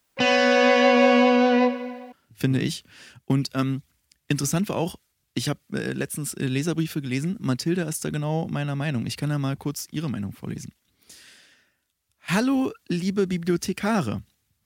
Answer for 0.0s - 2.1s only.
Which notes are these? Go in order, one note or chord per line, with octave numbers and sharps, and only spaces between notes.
B3 C#5